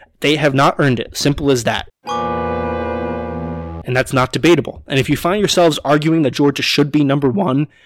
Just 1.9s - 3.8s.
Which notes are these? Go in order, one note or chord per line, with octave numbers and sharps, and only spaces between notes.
E2 A#2 B4 C5 G#5 C#6 D6